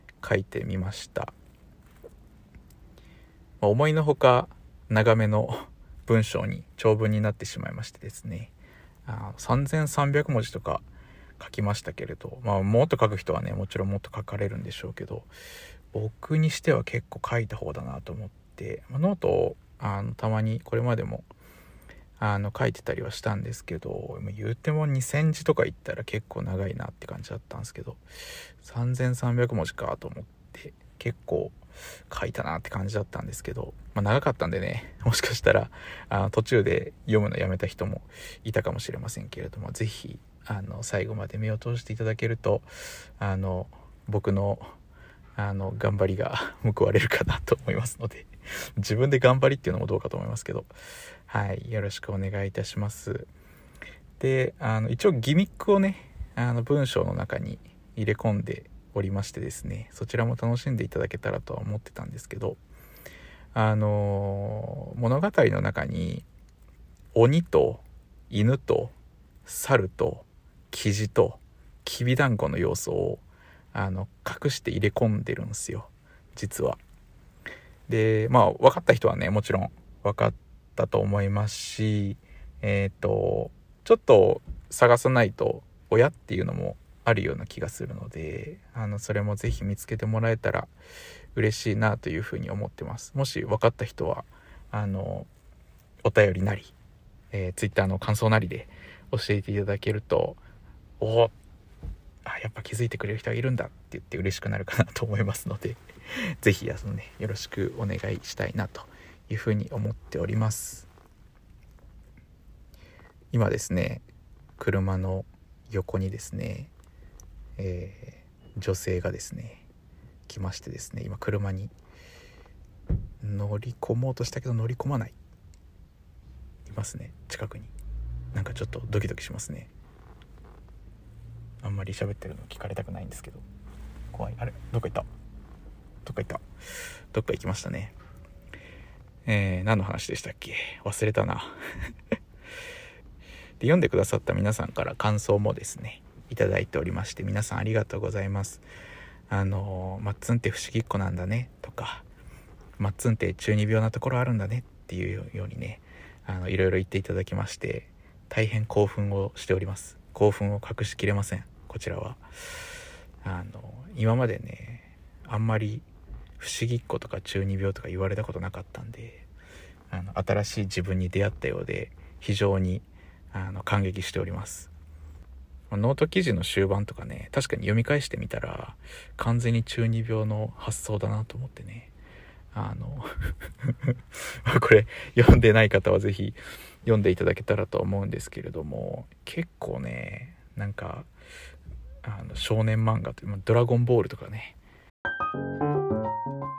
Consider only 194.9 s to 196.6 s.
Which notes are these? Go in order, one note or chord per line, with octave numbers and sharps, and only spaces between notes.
G6
D#6
F#1
D3
G4
A2
A#5
C#3
C6